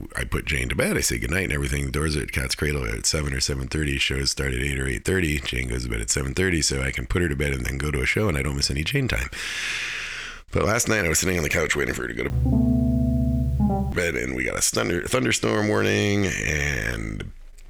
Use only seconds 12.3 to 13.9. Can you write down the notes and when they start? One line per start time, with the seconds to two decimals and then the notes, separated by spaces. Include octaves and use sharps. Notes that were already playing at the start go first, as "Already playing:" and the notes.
Already playing: C#2 B2
12.45 C4
12.52 A3 B3
13.60 G#3
13.69 G3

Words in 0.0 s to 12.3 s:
I put Jane to bed. I say goodnight and everything. The doors are at Cat's Cradle at seven or seven thirty. Shows start at eight or eight thirty. Jane goes to bed at seven thirty, so I can put her to bed and then go to a show, and I don't miss any Jane time. But last night I was sitting on the couch waiting for her to go to